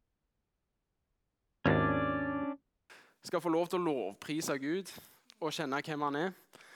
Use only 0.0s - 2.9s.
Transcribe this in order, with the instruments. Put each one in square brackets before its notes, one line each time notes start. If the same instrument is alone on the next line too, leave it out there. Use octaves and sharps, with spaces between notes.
[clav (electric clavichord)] G#1 D#2 [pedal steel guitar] C#4 D4 D5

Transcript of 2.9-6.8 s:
skal få lov til å lovprise Gud og kjenne hvem han er.